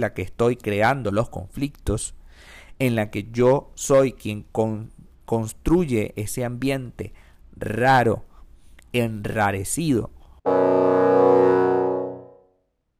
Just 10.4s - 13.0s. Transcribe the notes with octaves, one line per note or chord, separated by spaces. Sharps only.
F#2 B2